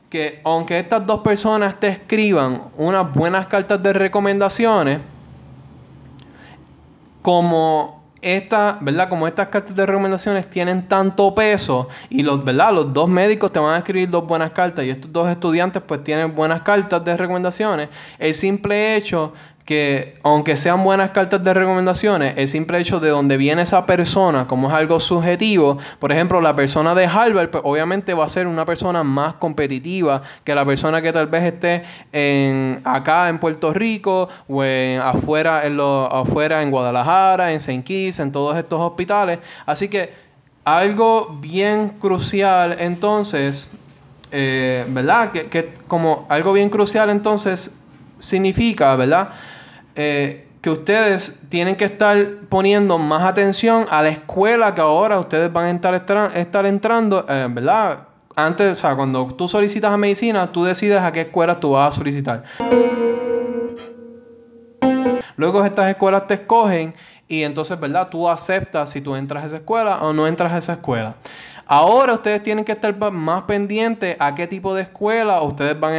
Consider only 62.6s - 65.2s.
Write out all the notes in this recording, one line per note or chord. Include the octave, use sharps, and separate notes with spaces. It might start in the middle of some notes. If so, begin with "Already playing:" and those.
Already playing: A#3 C4
B3
C4
B3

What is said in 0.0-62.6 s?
que aunque estas dos personas te escriban unas buenas cartas de recomendaciones, como esta, ¿verdad? Como estas cartas de recomendaciones tienen tanto peso y los, ¿verdad? Los dos médicos te van a escribir dos buenas cartas y estos dos estudiantes pues tienen buenas cartas de recomendaciones, el simple hecho que aunque sean buenas cartas de recomendaciones, el simple hecho de donde viene esa persona, como es algo subjetivo, por ejemplo, la persona de Harvard, pues obviamente va a ser una persona más competitiva que la persona que tal vez esté en, acá en Puerto Rico o en, afuera, en lo, afuera en Guadalajara, en St. Kitts, en todos estos hospitales. Así que algo bien crucial entonces, eh, ¿verdad? Que, que como algo bien crucial entonces significa, ¿verdad? Eh, que ustedes tienen que estar poniendo más atención a la escuela que ahora ustedes van a estar, estar entrando, eh, ¿verdad? Antes, o sea, cuando tú solicitas a medicina, tú decides a qué escuela tú vas a solicitar.